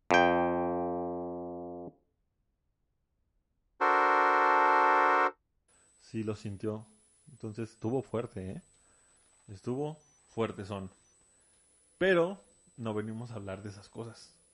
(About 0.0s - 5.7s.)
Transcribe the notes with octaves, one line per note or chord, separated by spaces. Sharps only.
F2 G5
D4 F#4 A4 A#4 C5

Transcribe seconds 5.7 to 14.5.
sí los sintió. Entonces estuvo fuerte, ¿eh? Estuvo fuerte son. Pero no venimos a hablar de esas cosas,